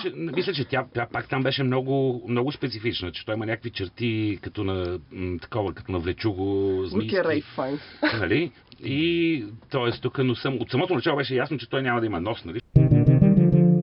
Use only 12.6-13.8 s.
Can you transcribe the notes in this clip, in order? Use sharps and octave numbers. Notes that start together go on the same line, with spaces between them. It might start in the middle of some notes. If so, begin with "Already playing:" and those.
C3 D#3
A#2 D3
C3 D#3
D#3 G3
D3 F3
D3 F3